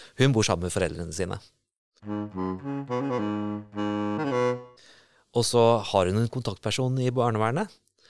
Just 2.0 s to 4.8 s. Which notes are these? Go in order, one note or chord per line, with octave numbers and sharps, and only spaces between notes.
G#2
F#2
C#3
B2
C#3
B2
G#2
G#2
D#3
C#3
B2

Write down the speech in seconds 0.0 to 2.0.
Hun bor sammen med foreldrene sine.